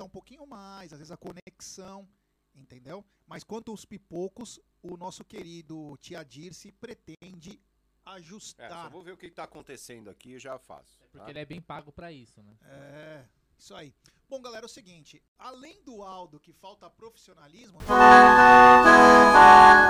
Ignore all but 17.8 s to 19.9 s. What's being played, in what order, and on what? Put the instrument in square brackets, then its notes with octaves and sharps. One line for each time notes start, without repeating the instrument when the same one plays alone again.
[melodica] G#3 B3 F#4
A5
G#5
A5
B3 F#4
G#3 B3 E4 G#5
G#3 D4 F#4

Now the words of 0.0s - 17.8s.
um pouquinho mais, às vezes a conexão, entendeu? Mas quanto aos pipocos, o nosso querido Tia Dirce pretende É, só ajustar. vou ver o que tá acontecendo aqui e já faço. Porque tá? ele é bem pago pra isso, né? É, Isso aí. Bom, galera, é o seguinte: além do Aldo que falta profissionalismo,